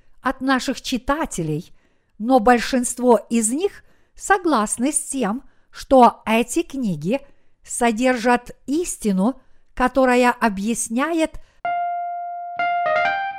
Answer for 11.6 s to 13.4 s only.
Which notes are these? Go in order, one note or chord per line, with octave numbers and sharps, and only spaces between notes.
F5
F5
D#5
F5
G5